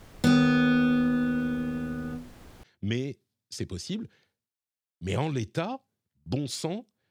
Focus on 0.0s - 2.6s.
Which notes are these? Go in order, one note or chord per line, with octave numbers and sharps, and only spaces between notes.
D#2 B3